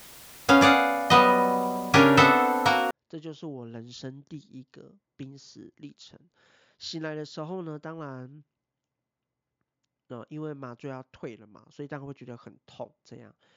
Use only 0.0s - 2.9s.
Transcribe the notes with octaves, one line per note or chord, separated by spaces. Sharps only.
B3 C#4 F5
G#4 D5 F5 F#5
F#3 G3 B3 D#5
C#3 C#4 D4 G4 A#4 G#5
B3 C4 A4 C5 E5 F#5
A#3 F#4 A#4